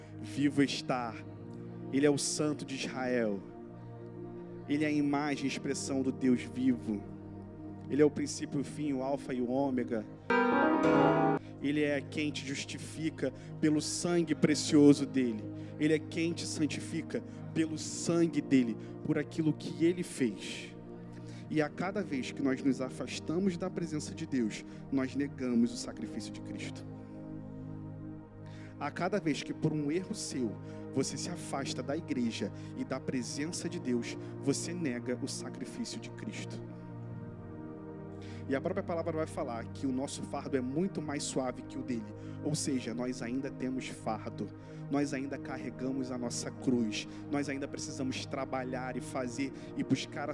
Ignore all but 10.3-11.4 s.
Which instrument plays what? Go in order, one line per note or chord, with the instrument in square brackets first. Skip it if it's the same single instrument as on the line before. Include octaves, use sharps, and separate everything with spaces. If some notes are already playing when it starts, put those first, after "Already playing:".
Already playing: [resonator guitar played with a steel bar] G3 B3 G4 A#4
[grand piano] C#4
D#4
D#4
[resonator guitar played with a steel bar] E2 D#3 G#3 [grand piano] B3
[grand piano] C#4
G4
E4
G4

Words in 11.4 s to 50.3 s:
Ele é quem te justifica pelo sangue precioso dele. Ele é quem te santifica pelo sangue dele, por aquilo que ele fez. E a cada vez que nós nos afastamos da presença de Deus, nós negamos o sacrifício de Cristo. A cada vez que por um erro seu você se afasta da igreja e da presença de Deus, você nega o sacrifício de Cristo. E a própria palavra vai falar que o nosso fardo é muito mais suave que o dele. Ou seja, nós ainda temos fardo, nós ainda carregamos a nossa cruz, nós ainda precisamos trabalhar e fazer e buscar a